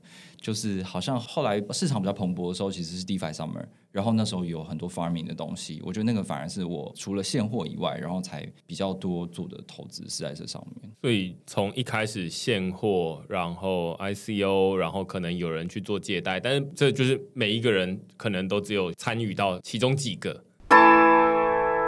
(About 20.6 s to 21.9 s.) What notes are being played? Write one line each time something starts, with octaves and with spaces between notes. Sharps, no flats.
E3 A3 E4 A5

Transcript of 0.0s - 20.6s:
就是好像后来市场比较蓬勃的时候，其实是 DeFi Summer，然后那时候有很多 farming 的东西，我觉得那个反而是我除了现货以外，然后才比较多做的投资是在这上面。所以从一开始现货，然后 ICO，然后可能有人去做借贷，但是这就是每一个人可能都只有参与到其中几个。